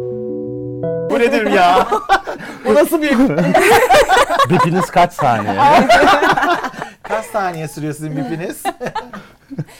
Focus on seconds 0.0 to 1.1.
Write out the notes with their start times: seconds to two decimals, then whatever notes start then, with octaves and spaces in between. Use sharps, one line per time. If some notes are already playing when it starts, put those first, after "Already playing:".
Already playing: B2 F#4 B4
0.11 A3
0.29 D4
0.48 B2
0.65 B2
0.83 E3 B4 E5